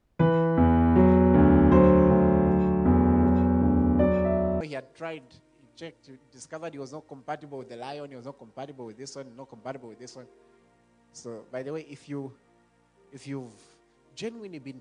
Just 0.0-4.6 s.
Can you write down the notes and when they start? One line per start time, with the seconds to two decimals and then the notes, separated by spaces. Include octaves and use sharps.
0.19 E3 B4
0.57 E2
0.96 F#3
1.34 D2
1.71 F#3 C5
2.10 D2
2.47 F#3
2.85 E2
3.23 F#3
3.61 D2
3.99 F#3 D5
4.25 E5